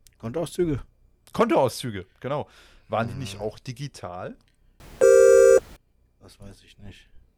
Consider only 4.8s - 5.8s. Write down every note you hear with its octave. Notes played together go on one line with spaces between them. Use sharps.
G4 A#4 C5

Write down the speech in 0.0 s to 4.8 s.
Kontoauszüge? Kontoauszüge, genau. Waren die nicht auch digital?